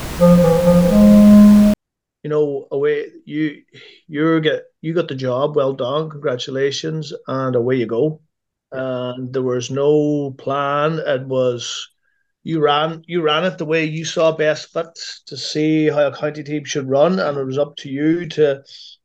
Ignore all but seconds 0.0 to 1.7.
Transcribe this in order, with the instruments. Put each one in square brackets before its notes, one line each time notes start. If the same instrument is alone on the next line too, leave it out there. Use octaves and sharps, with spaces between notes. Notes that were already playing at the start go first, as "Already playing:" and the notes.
[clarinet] F3
E3
F3
G#3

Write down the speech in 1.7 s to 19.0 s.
you know, away. You you get you got the job. Well done, congratulations, and away you go. And there was no plan. It was you ran you ran it the way you saw best fit to see how a county team should run, and it was up to you to